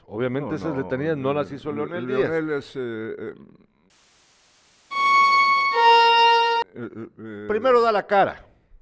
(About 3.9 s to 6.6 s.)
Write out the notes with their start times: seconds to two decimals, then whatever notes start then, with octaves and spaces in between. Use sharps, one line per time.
4.94 C#6
5.74 A#4